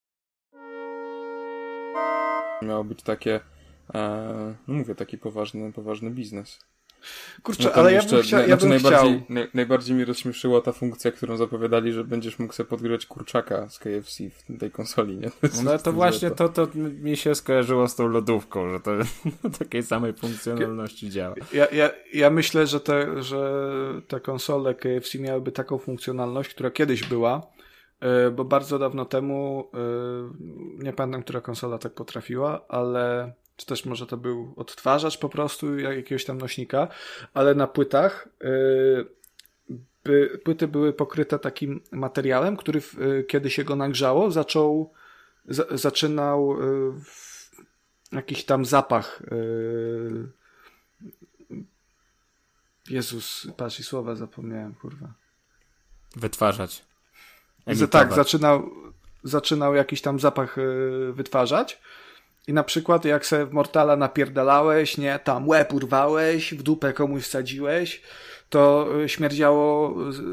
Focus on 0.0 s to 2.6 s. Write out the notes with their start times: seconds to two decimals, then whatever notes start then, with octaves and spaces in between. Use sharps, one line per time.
0.55 C#4 A#4
1.95 D#4 E5 C6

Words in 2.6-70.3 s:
miało być takie, e, no mówię, taki poważny, poważny biznes. Kurczę, No ale ja jeszcze- bym, chcia, ja znaczy bym najbardziej, chciał. naj, najbardziej mi rozśmieszyła ta funkcja, którą zapowiadali, że będziesz mógł sobie podgrywać kurczaka z KFC w tej konsoli, nie? No to jest właśnie to, to mi się skojarzyło z tą lodówką, że to takiej samej funkcjonalności działa. Ja, ja, ja myślę, że te, że te konsole KFC miałyby taką funkcjonalność, która kiedyś była, e, bo bardzo dawno temu, e, nie pamiętam, która konsola tak potrafiła, ale czy też może to był odtwarzacz po prostu jak- jakiegoś tam nośnika, ale na płytach e, by, płyty były pokryte takim materiałem, który e, kiedy się go nagrzało, zaczął, za, zaczynał w- jakiś tam zapach e, Jezus, patrz i słowa zapomniałem, kurwa. Wytwarzać. Że tak, zaczynał, zaczynał jakiś tam zapach y, wytwarzać. I na przykład jak se w Mortala napierdalałeś, nie, tam łeb urwałeś, w dupę komuś wsadziłeś, to y, śmierdziało